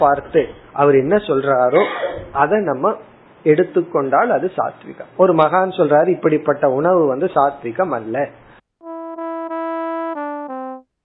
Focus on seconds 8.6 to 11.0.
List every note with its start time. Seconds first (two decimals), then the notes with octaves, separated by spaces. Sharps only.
8.84 E4
9.16 E4
9.50 E4
10.15 D4
10.48 C4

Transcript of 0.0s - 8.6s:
பார்த்து அவர் என்ன சொல்றாரோ அதை நம்ம எடுத்துக்கொண்டால் அது சாத்விகம். ஒரு மகான் சொல்றாரு இப்படிப்பட்ட உணவு வந்து சாத்விகம் அல்ல.